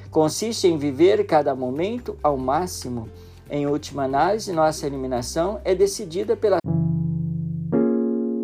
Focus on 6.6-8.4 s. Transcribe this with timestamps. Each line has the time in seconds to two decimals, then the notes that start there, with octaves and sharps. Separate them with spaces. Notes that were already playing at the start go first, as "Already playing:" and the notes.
6.64 F#2 C#3 E3
7.72 A#3 C#4 F4 G#4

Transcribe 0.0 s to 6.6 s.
consiste em viver cada momento ao máximo. Em última análise, nossa eliminação é decidida pela